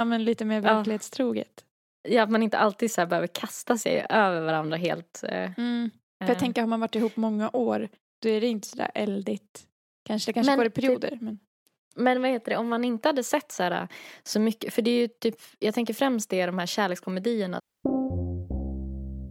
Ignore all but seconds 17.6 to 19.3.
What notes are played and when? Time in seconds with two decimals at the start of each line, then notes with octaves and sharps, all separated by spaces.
17.85 C4
18.10 F2
18.50 C2